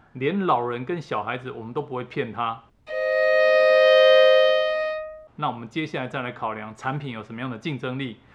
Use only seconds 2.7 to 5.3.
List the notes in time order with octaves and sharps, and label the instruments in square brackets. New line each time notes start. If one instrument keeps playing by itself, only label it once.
[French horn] C5 [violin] D#5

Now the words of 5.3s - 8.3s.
那我们接下来再来考量产品有什么样的竞争力，